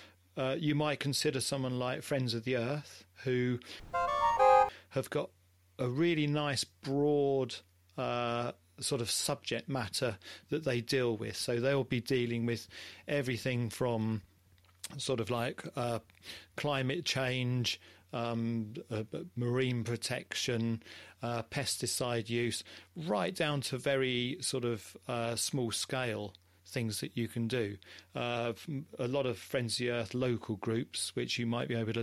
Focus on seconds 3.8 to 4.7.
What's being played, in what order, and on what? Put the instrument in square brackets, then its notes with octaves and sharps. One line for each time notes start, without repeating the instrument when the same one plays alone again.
[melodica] C5 F5
D5 C#6
[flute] A#5
[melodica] G#4 G5 G#5 [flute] C5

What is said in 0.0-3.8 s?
uh, you might consider someone like Friends of the Earth, who